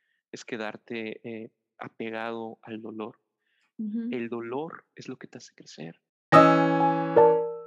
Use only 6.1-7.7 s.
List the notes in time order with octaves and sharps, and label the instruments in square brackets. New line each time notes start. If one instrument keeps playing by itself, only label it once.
[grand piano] E3 C#4 E6 [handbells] D#5 D#6 A#6
[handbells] G#5
A#4 D5 A5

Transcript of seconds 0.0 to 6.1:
es quedarte eh, apegado al dolor. El dolor es lo que te hace crecer.